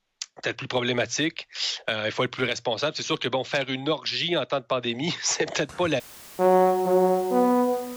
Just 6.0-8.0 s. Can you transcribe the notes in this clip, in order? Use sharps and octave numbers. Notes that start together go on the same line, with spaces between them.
F#3
F#3
B3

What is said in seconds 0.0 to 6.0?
peut-être plus problématique. il faut être plus responsable. C'est sûr que bon, faire une orgie en temps de pandémie, c'est peut-être pas la